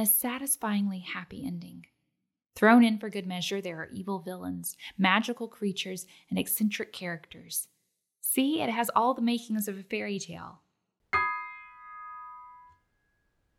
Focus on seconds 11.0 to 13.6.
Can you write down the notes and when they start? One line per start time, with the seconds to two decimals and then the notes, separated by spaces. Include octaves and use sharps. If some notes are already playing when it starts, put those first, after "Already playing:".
11.13 B5 D#6 G#6 C7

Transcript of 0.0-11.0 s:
satisfyingly happy ending. Thrown in for good measure, there are evil villains, magical creatures, and eccentric characters. See, it has all the makings of a fairy tale.